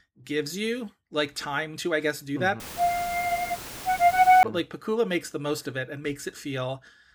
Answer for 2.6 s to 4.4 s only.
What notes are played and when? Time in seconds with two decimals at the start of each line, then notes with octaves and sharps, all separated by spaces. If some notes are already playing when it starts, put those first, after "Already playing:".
2.76 F5
3.85 F#5
3.98 F5
4.12 F#5
4.25 F#5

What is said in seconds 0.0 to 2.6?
gives you like time to i guess do that.